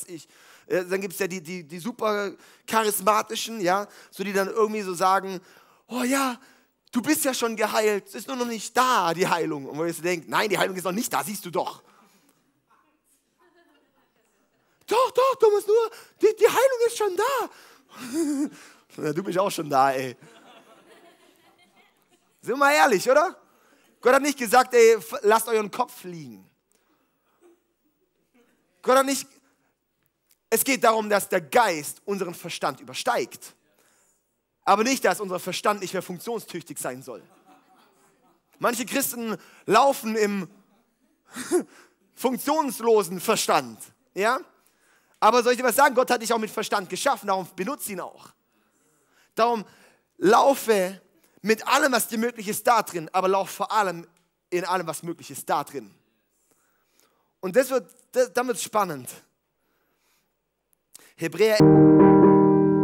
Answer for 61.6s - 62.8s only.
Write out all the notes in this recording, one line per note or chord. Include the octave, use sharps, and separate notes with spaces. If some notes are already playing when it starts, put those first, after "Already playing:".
Already playing: D#3 G3
D#3
G3
G3